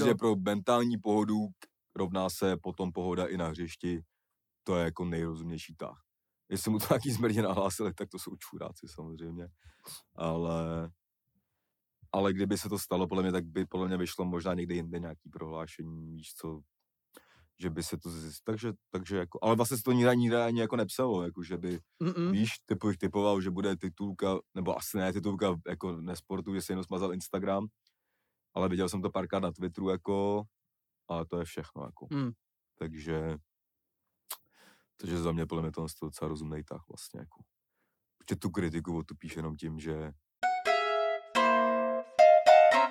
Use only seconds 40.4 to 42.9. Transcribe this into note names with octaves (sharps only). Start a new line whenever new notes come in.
F#5
G#4 E5 F5
A#3 E4 C5
D#5 F5 A5
D#5 F5 F#5 A5
C4 C#4 E5 A#5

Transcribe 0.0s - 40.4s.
si, že pro mentální pohodu rovná se potom pohoda i na hřišti. To je jako nejrozumější tah. Jestli mu to nějaký zmrdě nahlásili, tak to jsou čuráci samozřejmě. Ale, ale kdyby se to stalo, podle mě, tak by podle mě vyšlo možná někde jinde nějaký prohlášení, víš co, že by se to zjist... takže, takže jako, ale vlastně se to nikde, nikde ani jako nepsalo, jako že by, Mm-mm. víš, typu, typoval, že bude titulka, nebo asi ne titulka jako nesportu, že se jenom smazal Instagram, ale viděl jsem to párkrát na Twitteru, jako, ale to je všechno, jako. Mm. Takže, takže za mě podle mě to je docela rozumný tah vlastně, jako. Protože tu kritiku otupíš jenom tím, že